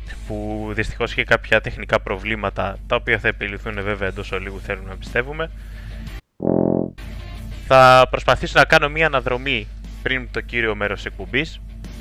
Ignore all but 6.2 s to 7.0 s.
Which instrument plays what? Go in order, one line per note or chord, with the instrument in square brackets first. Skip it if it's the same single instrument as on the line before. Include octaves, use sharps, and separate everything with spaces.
[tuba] F1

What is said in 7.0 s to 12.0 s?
θα προσπαθήσω να κάνω μία αναδρομή πριν το κύριο μέρος της εκπομπής,